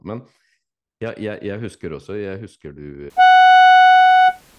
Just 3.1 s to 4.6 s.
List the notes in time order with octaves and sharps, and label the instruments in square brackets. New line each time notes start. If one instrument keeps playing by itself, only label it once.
[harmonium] F#5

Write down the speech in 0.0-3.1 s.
Men ja, jeg, jeg, husker også, jeg husker du